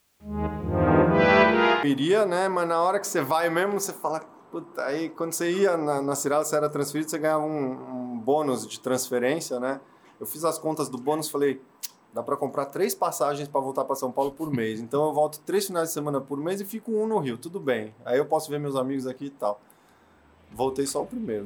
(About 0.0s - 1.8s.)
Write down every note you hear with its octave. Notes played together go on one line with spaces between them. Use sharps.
D#2 G#3
E2 G2 D#3 F3
G3 A3 E4 G4 B4
F4 G#4 A#4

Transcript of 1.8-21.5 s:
iria, né, mas na hora que você vai mesmo, você fala, puta, aí quando você ia na, na Cirela, você era transferido, você ganhava um, um bônus de transferência, né? Eu fiz as contas do bônus, falei, dá para comprar três passagens para voltar para São Paulo por mês. Então eu volto três finais de semana por mês e fico um no Rio, tudo bem. Aí eu posso ver meus amigos aqui e tal. Voltei só o primeiro,